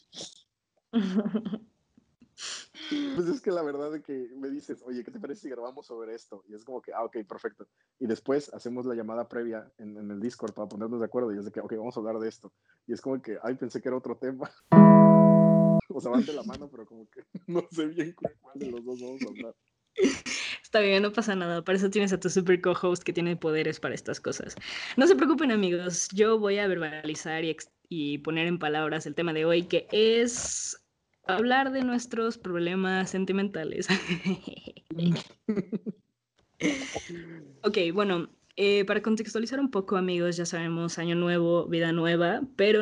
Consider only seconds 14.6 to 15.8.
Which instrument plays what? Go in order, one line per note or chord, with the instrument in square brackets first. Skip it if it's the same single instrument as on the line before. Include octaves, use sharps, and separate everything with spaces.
[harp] E3 G#3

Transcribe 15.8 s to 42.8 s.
o sea, van de la mano, pero como que no sé bien cuál de los dos vamos a hablar. Está bien, no pasa nada. Para eso tienes a tu super co-host que tiene poderes para estas cosas. No se preocupen, amigos. Yo voy a verbalizar y, y poner en palabras el tema de hoy, que es hablar de nuestros problemas sentimentales. ok, bueno, eh, para contextualizar un poco, amigos, ya sabemos, año nuevo, vida nueva, pero